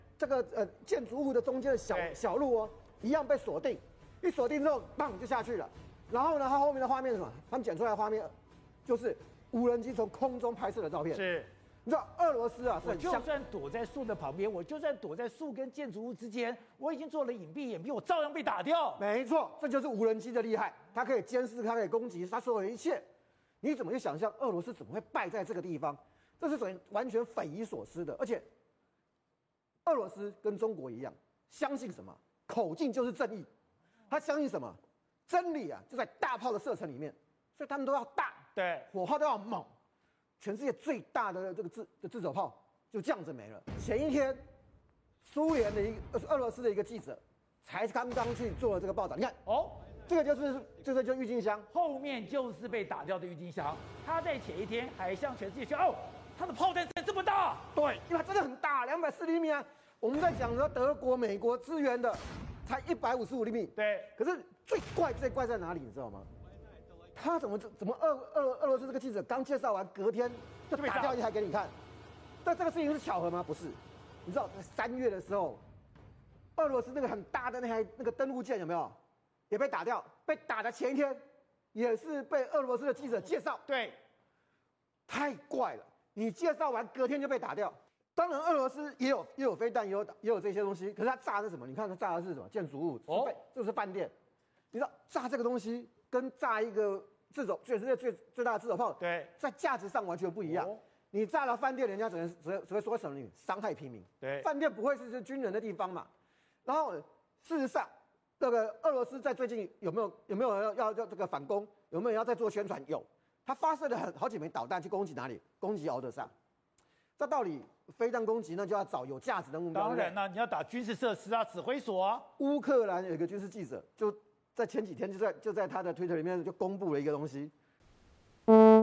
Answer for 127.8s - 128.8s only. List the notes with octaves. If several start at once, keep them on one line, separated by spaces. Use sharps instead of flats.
A3